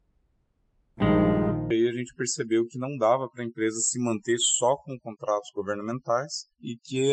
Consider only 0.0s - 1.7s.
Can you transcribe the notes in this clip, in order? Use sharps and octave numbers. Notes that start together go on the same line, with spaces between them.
A#1 G2 D#3 F3 G#3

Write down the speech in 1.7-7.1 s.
aí a gente percebeu que não dava para a empresa se manter só com contratos governamentais e que